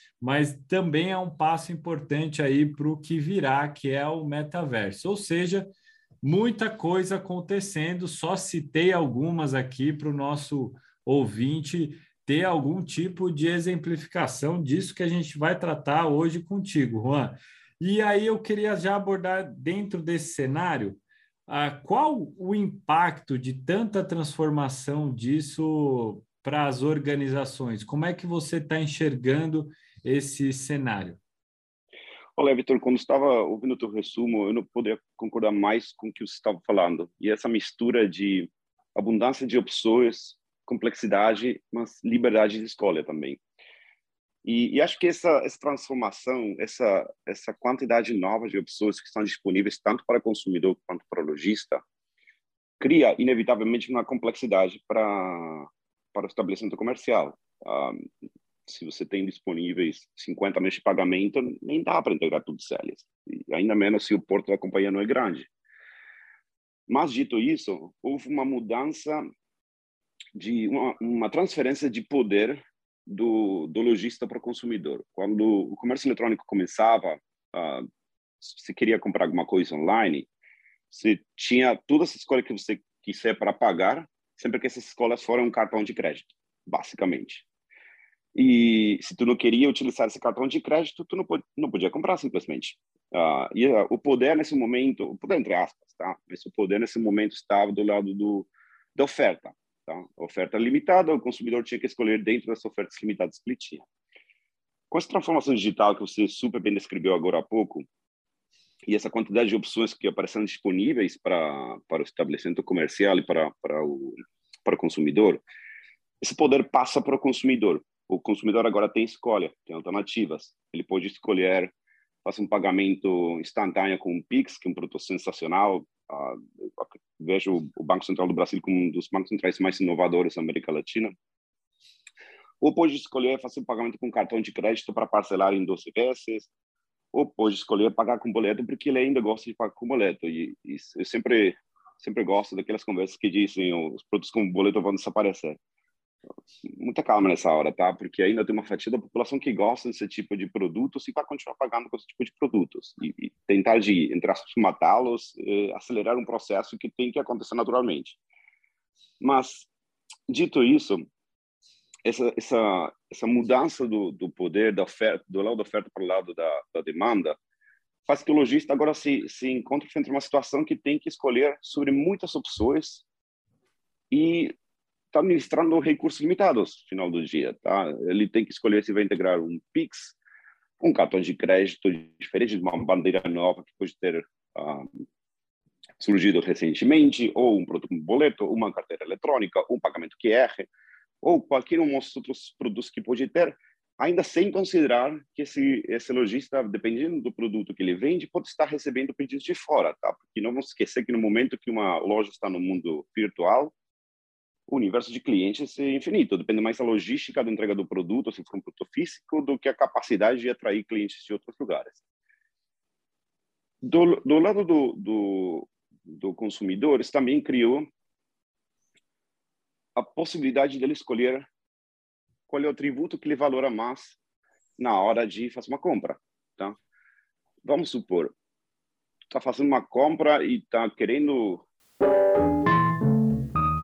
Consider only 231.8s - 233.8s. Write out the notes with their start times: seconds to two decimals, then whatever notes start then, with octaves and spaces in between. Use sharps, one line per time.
232.01 C#4 G4 G#4 B4 D5
232.35 E2 D4 G#4
232.66 A#2 E3 C6 A6
233.01 C#3 A3
233.30 C2
233.55 D#2 D#6